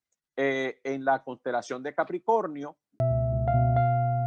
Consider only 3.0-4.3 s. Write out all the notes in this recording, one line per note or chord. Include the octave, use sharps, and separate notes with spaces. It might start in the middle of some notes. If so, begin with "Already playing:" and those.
Already playing: B2 E5
C#2
C#2
F5
B2
F5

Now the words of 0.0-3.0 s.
eh, en la constelación de Capricornio